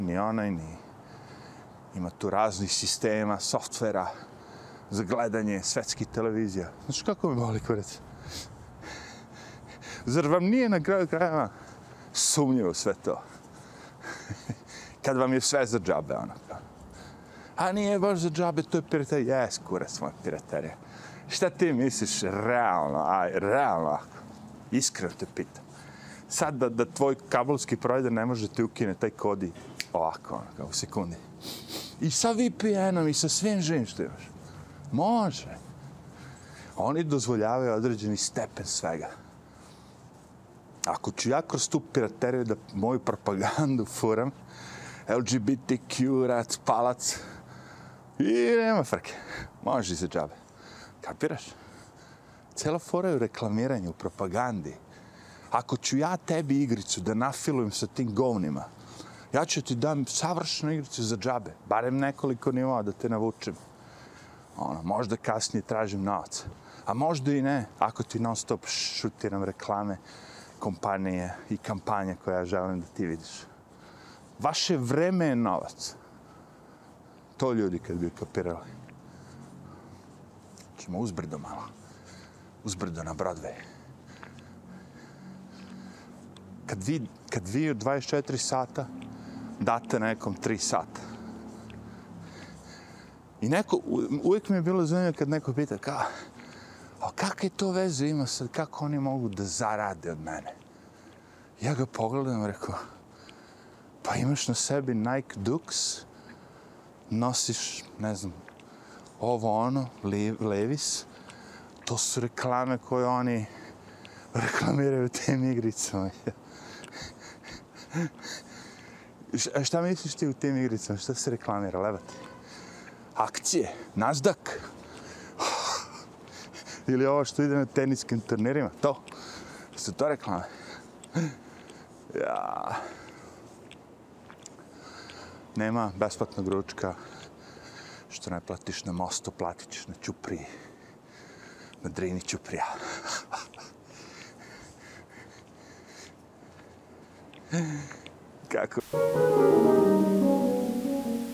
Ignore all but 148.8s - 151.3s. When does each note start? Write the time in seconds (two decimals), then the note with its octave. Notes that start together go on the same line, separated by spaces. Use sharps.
148.93 D#3 A#4 C#5
149.14 D#3 G#4 B4
149.30 G#4
149.36 C#4 G4 A#4
149.51 E4 G#4
149.57 A#3
149.64 D#4 G4
149.78 G3 D#4
150.00 G3 D#4
150.21 B3 C#4
150.42 B3
150.63 A#3
150.85 C#4
151.05 A#3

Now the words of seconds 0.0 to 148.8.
ni onaj, ni... Ima tu raznih sistema, softvera za gledanje svetskih televizija. Znači, kako mi boli kurac? Zar vam nije na kraju krajeva sumnjivo sve to? Kad vam je sve za džabe, onako. A nije baš za džabe, to je piraterija. Jes, kurac, moja piraterija. Šta ti misliš, realno, aj, realno, iskreno te pitam. Sad da, da tvoj kabelski provider ne može ti ukine taj kodi ovako, ono, kao u sekundi. I sa VPN-om i sa svim živim što imaš. Može. Oni dozvoljavaju određeni stepen svega ako ću ja kroz tu pirateriju da moju propagandu furam, LGBTQ, rat, palac, i nema frke. Može se džabe. Kapiraš? Cela fora je u reklamiranju, u propagandi. Ako ću ja tebi igricu da nafilujem sa tim govnima, ja ću ti dam savršenu igricu za džabe, barem nekoliko nivoa da te navučem. Ono, možda kasnije tražim novac. A možda i ne, ako ti non stop šutiram reklame, kompanije i kampanje koje ja želim da ti vidiš. Vaše vreme je novac. To ljudi kad bi kapirali ćemo uzbrdo malo. Uzbrdo na Broadway. Kad vi, kad vi od 24 sata date nekom 3 sata. I neko, uvijek mi je bilo zanimljivo kad neko pita, kao, a kakve to veze ima sad, kako oni mogu da zarade od mene? Ja ga pogledam i rekao, pa imaš na sebi Nike Dux, nosiš, ne znam, ovo ono, Levis, to su reklame koje oni reklamiraju tim igricama. A šta misliš ti u tim igricama? Šta se reklamira? Levati? Akcije? Nasdaq? Ili ovo što ide na teniskim turnirima? To? Su to reklame? Ja. Nema besplatnog ručka što ne platiš na mostu, platit ćeš na Ćupriji. Na Drini Ćuprija. Kako